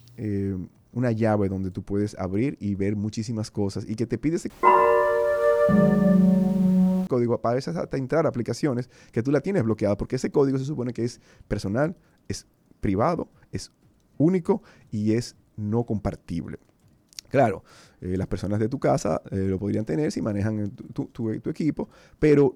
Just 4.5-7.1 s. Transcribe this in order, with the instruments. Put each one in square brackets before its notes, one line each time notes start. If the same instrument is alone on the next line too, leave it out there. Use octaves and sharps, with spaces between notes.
[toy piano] F#4 A#5 B5 [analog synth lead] A#4 [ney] D5
[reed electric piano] C#2 D#3 G#3 [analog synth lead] F#3